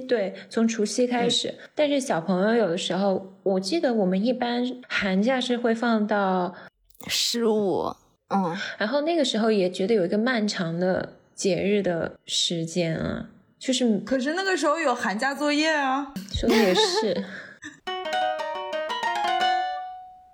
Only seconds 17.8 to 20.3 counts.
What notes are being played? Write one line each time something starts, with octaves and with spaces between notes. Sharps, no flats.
F#4
D#4
F#5
D#4
D5 A#5
F#4
D#4
A#4 B5
F4 A#5
G#5
F4 F#5
D5 F#5